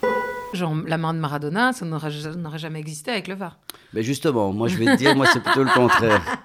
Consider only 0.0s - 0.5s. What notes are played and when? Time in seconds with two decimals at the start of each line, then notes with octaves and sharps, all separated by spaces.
0.03 B4